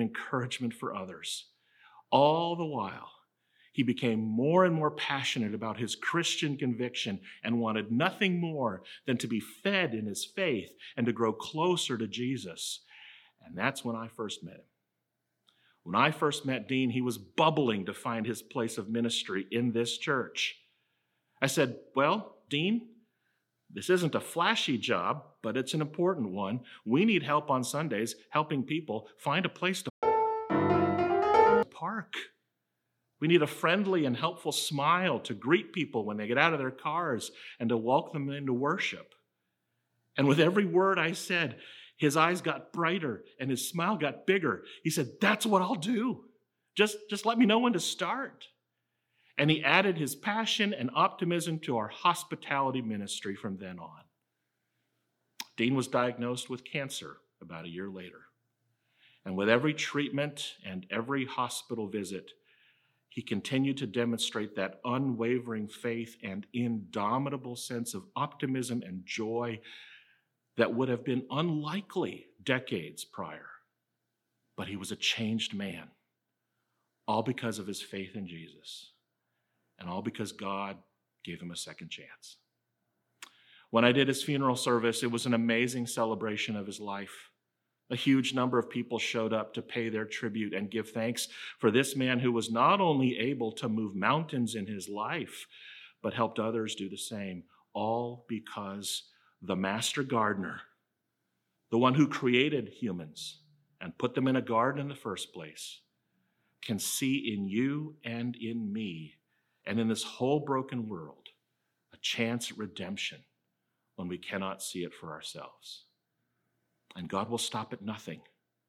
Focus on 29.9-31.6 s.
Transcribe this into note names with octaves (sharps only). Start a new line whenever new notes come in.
A4
G2 D3 F#3 E4
F4
E4
F4
G4
G#4
A4
G#3 A#4